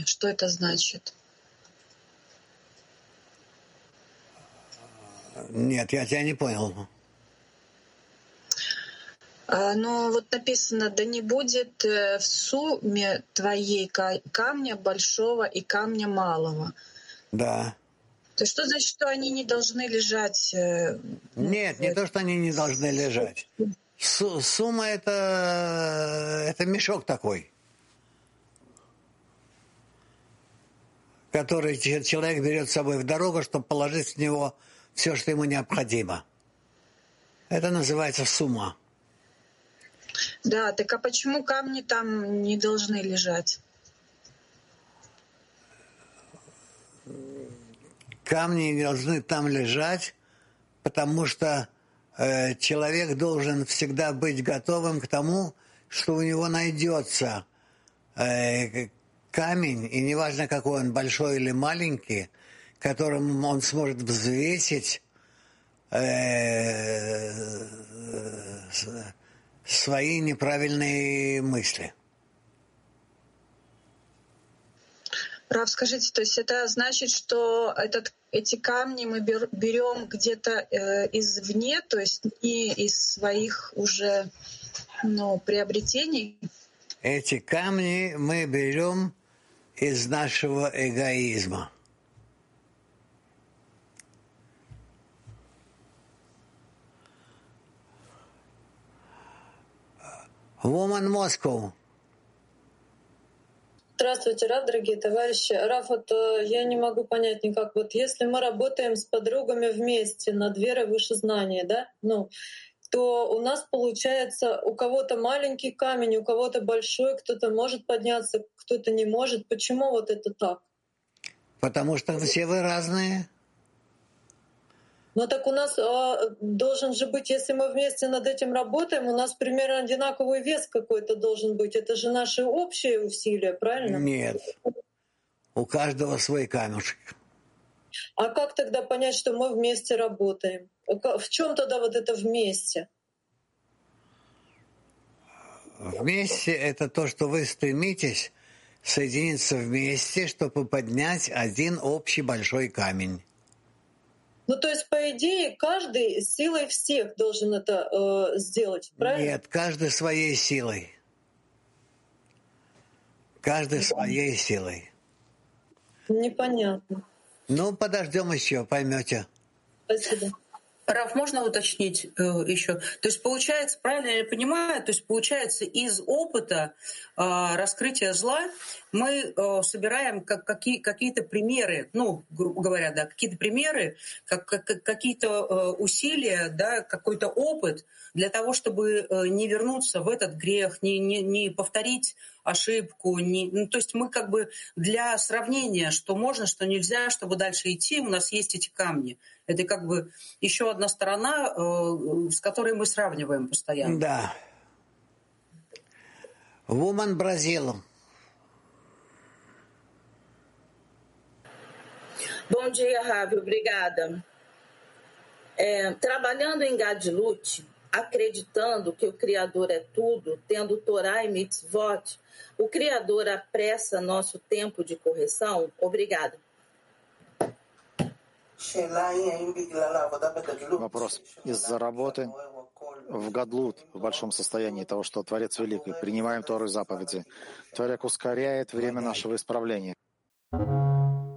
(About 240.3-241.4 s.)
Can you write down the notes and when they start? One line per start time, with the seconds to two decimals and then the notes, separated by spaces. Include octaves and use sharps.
240.52 E2
240.59 G#2
240.65 C#3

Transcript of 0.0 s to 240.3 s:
Что это значит? Нет, я тебя не понял. А, но вот написано, да не будет э, в сумме твоей камня большого и камня малого. Да. То есть что значит, что они не должны лежать? Э, Нет, не то, что они не должны лежать. Сумма это, это мешок такой, который человек берет с собой в дорогу, чтобы положить в него все, что ему необходимо. Это называется сумма. Да, так а почему камни там не должны лежать? Камни не должны там лежать, потому что э, человек должен всегда быть готовым к тому, что у него найдется э, камень, и неважно какой он, большой или маленький, которым он сможет взвесить э, свои неправильные мысли. Рав, скажите, то есть это значит, что этот, эти камни мы берем где-то э, извне, то есть не из своих уже ну, приобретений? Эти камни мы берем из нашего эгоизма. Woman Moscow. Здравствуйте, Раф, дорогие товарищи. Раф, вот э, я не могу понять никак. Вот если мы работаем с подругами вместе над верой выше знания, да, ну, то у нас получается у кого-то маленький камень, у кого-то большой, кто-то может подняться, кто-то не может. Почему вот это так? Потому что все вы разные. Но так у нас а, должен же быть, если мы вместе над этим работаем, у нас примерно одинаковый вес какой-то должен быть. Это же наши общие усилия, правильно? Нет. У каждого свой камешек. А как тогда понять, что мы вместе работаем? В чем тогда вот это вместе? Вместе это то, что вы стремитесь соединиться вместе, чтобы поднять один общий большой камень. Ну, то есть, по идее, каждый силой всех должен это э, сделать, правильно? Нет, каждый своей силой. Каждый да. своей силой. Непонятно. Ну, подождем еще, поймете. Спасибо. Раф, можно уточнить э, еще? То есть получается, правильно я понимаю, то есть получается из опыта э, раскрытия зла мы э, собираем как, какие, какие-то примеры, ну, грубо говоря, да, какие-то примеры, как, как, какие-то э, усилия, да, какой-то опыт для того, чтобы не вернуться в этот грех, не, не, не повторить ошибку. Не, ну, то есть мы как бы для сравнения, что можно, что нельзя, чтобы дальше идти, у нас есть эти камни. Это как бы еще одна сторона, э, с которой мы сравниваем постоянно. Да. Woman Brazil. Bom dia, Ravi. Obrigada. É, trabalhando em Gadlut, acreditando que o Criador é tudo, tendo Torá e Mitzvot, o Criador apressa nosso tempo de correção? Obrigada. Вопрос. Из-за работы в Гадлут, в большом состоянии того, что Творец Великий, принимаем Тору и заповеди, Творец ускоряет время нашего исправления.